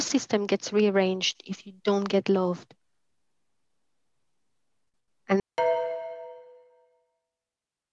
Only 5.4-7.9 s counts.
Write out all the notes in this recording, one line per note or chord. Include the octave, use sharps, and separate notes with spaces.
B4 E5 A#5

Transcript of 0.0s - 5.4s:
system gets rearranged if you don't get loved and